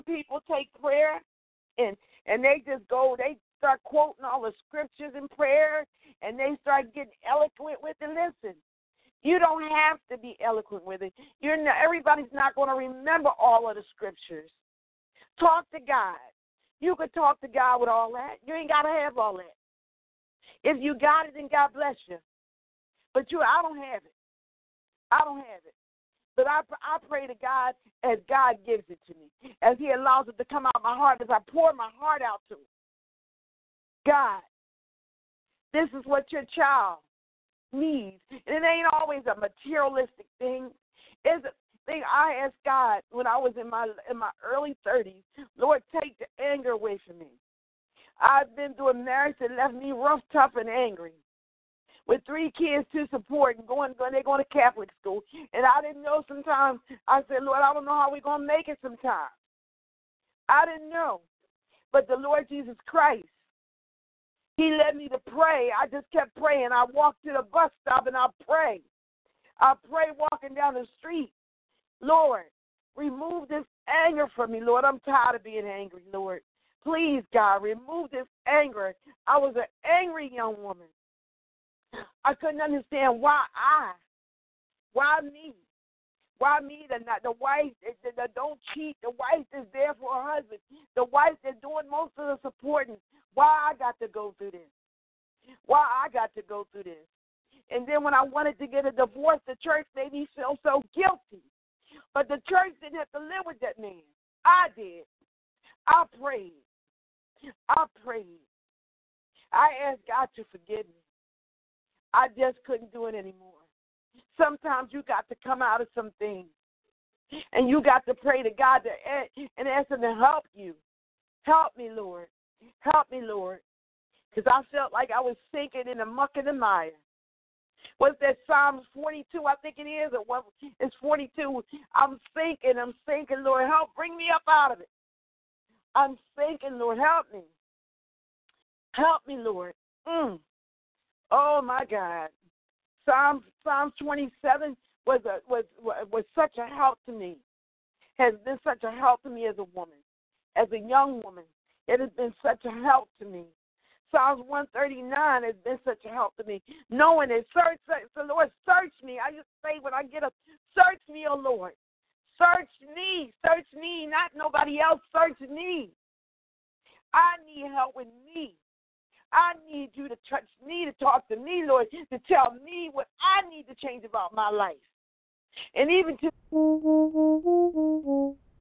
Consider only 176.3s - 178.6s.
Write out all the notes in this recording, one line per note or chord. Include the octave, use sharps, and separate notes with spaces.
D#4
D#4
D#4
F4
D#4
C#4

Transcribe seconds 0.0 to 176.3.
people take prayer and and they just go, they start quoting all the scriptures in prayer and they start getting eloquent with it. Listen, you don't have to be eloquent with it. You're not, everybody's not going to remember all of the scriptures. Talk to God. You could talk to God with all that. You ain't got to have all that. If you got it, then God bless you. But you, I don't have it. I don't have it. But I, I pray to God as God gives it to me, as He allows it to come out of my heart, as I pour my heart out to Him. God, this is what your child needs. And it ain't always a materialistic thing. It's a thing I asked God when I was in my in my early thirties, Lord, take the anger away from me. I've been through a marriage that left me rough, tough, and angry. With three kids to support and going, going they're going to Catholic school. And I didn't know sometimes I said, Lord, I don't know how we're gonna make it sometimes. I didn't know. But the Lord Jesus Christ, He led me to pray. I just kept praying. I walked to the bus stop and I prayed. I pray walking down the street. Lord, remove this anger from me, Lord. I'm tired of being angry, Lord. Please, God, remove this anger. I was an angry young woman. I couldn't understand why I, why me, why me, the the wife that, don't cheat, the wife is there for her husband, the wife that's doing most of the supporting. Why I got to go through this? Why I got to go through this? And then when I wanted to get a divorce, the church made me feel so guilty. But the church didn't have to live with that man. I did. I prayed. I prayed. I asked God to forgive me. I just couldn't do it anymore. Sometimes you got to come out of some things. And you got to pray to God to, and ask Him to help you. Help me, Lord. Help me, Lord. Because I felt like I was sinking in the muck and the mire. What's that Psalms 42? I think it is. Or what? It's 42. I'm sinking. I'm sinking. Lord, help. Bring me up out of it. I'm sinking. Lord, help me. Help me, Lord. Mm. Oh my God. Psalm Psalms 27 was a was was such a help to me. Has been such a help to me as a woman, as a young woman. It has been such a help to me. Psalms 139 has been such a help to me. Knowing it, search, search the Lord, search me. I just say when I get up, search me, O Lord. Search me, search me, not nobody else. Search me. I need help with me. I need you to touch me, to talk to me, Lord, to tell me what I need to change about my life. And even to